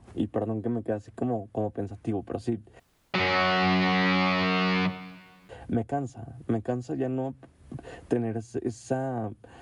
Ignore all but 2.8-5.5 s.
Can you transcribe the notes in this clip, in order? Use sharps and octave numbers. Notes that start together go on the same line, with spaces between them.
F#2 F#3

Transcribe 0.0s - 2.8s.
Y perdón que me quede así como, como pensativo, pero sí,